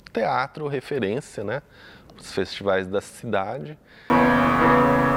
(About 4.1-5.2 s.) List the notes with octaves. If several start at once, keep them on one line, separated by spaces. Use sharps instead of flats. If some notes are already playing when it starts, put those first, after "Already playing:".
Already playing: F#1 E2 C#3
F#1 E2 C#3